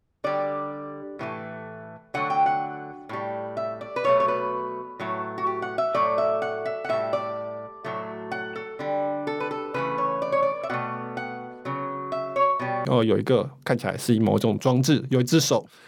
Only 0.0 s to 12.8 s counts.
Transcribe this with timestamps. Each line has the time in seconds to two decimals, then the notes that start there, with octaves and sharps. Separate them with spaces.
0.24 D3 G3 D5
1.19 A2 E3 A3
2.14 D3 F#3 A3 F#5
2.30 G5
2.46 F#5
3.09 A2 G3
3.57 E5
3.81 D5
3.96 B4
4.04 B2 F#3 A3 C#5
4.20 C#5
4.28 B4
5.00 A2 F#3 A3
5.38 F#4
5.47 G4
5.62 F#5
5.78 E5
5.95 A2 F#3 A3 D5
6.18 E5
6.42 F#5
6.66 E5
6.84 F#5
6.89 A2 G3 E5
7.13 D5
7.84 A2 F#3 A3
8.32 F#5
8.56 A4
8.79 D3 G3
9.27 A4
9.40 B4
9.51 A4
9.74 C#3 E3 A3 B4
9.98 C#5
10.22 D5
10.32 C#5
10.43 D5
10.63 E5
10.70 B2 A3 F#5
11.17 F#5
11.65 C#3 F#3
12.12 E5
12.36 C#5
12.60 B2 G3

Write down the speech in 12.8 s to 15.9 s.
哦，有一个看起来是某种装置，有一只手，